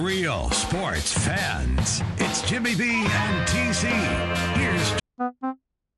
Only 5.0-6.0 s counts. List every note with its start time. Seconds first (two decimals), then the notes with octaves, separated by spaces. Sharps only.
5.19 B3
5.43 C4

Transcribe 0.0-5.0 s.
real sports fans. It's Jimmy B and TC. Here's